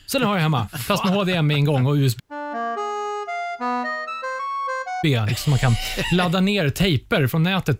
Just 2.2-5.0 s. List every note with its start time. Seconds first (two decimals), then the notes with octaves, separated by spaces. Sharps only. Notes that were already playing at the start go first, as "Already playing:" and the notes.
2.31 D4
2.53 A#3
2.76 G#4
3.27 F5
3.60 B3
3.84 D#5
4.07 E6
4.23 C5
4.39 C#6
4.68 C5
4.87 F#5